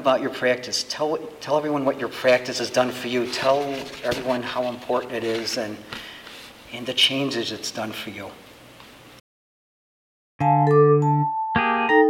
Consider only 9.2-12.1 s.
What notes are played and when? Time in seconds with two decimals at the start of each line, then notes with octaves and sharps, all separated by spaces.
10.40 D3 F5 G#5 A5
10.67 A4 D6
11.02 A5
11.56 A#3 G4 G#4
11.89 D#4 A4 G5 A#5